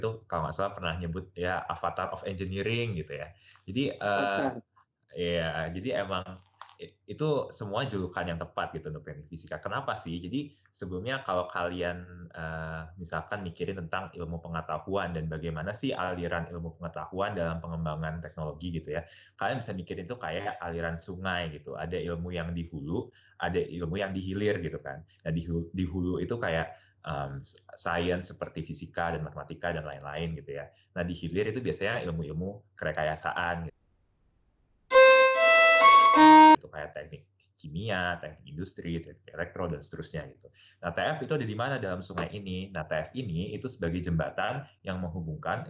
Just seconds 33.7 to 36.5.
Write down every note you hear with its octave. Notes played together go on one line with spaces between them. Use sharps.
C5
E5
C#6
D#4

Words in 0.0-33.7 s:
itu kalau nggak salah pernah nyebut ya Avatar of Engineering gitu ya. Jadi uh, ya, jadi emang itu semua julukan yang tepat gitu untuk teknik fisika. Kenapa sih? Jadi sebelumnya kalau kalian uh, misalkan mikirin tentang ilmu pengetahuan dan bagaimana sih aliran ilmu pengetahuan dalam pengembangan teknologi gitu ya, kalian bisa mikirin itu kayak aliran sungai gitu. Ada ilmu yang di hulu, ada ilmu yang di hilir gitu kan. Nah di hulu, di hulu itu kayak um, sains seperti fisika dan matematika dan lain-lain gitu ya. Nah di hilir itu biasanya ilmu-ilmu kerekayasaan